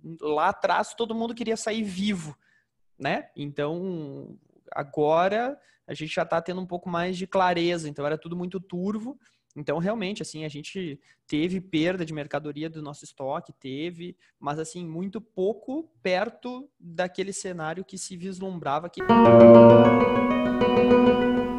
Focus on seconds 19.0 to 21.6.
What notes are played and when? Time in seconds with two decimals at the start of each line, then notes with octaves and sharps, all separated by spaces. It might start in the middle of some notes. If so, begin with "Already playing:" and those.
Already playing: F#4
19.09 A#3
19.25 A#2
19.40 A#2
19.54 A#3
19.70 B3
19.85 C#5
20.00 B3
20.15 C#5
20.30 D#5
20.45 F#4
20.61 B3
20.76 B3
20.91 B3
21.06 B3
21.21 B4
21.37 B3